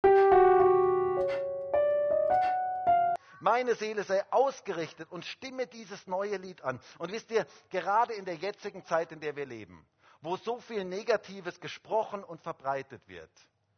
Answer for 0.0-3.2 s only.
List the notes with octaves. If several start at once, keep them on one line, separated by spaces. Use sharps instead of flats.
G4
F#4
F#4
C#5
D5
D#5
F#5
F5